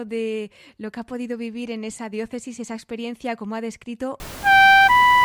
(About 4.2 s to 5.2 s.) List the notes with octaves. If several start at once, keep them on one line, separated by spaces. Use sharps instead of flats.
G5
B5